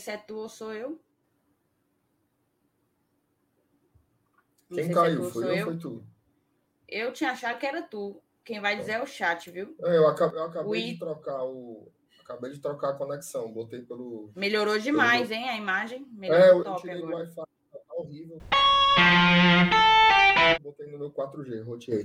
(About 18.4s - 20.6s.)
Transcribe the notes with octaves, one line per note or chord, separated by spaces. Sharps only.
C#5
F3
A4
G4
E4 B4